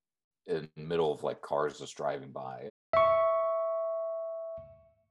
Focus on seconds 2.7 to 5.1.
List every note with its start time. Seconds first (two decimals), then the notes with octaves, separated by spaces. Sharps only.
2.93 E5 C#6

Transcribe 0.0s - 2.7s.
in the middle of like cars just driving by.